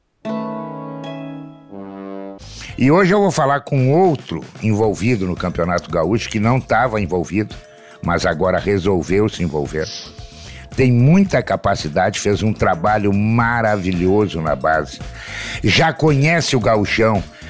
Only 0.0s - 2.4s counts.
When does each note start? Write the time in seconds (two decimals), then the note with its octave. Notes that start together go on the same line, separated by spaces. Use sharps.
0.25 D#3 A3 C#4 B4
1.04 E5 G#5
1.71 G2